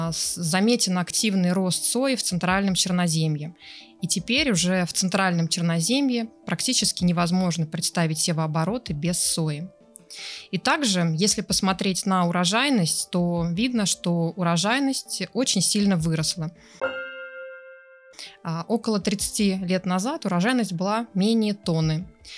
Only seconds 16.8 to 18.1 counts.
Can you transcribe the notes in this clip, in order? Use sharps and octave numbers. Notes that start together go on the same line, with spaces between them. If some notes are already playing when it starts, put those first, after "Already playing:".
C5 F6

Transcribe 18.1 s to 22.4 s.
А, около 30 лет назад урожайность была менее тонны.